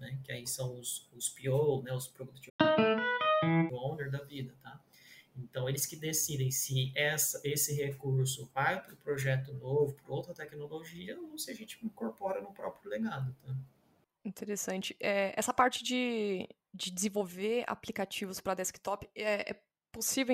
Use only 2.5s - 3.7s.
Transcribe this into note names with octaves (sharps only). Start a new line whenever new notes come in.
D#4
A3
B4
D#5
E3